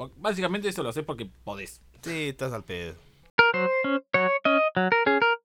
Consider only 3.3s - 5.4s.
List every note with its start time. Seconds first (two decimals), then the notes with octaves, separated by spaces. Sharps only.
3.39 A#4
3.54 F#3 C5
3.84 C#4
4.14 F#3 C#5
4.45 C#4 D#5
4.77 F#3
4.92 A#4
5.06 C#4 G#4
5.22 A#4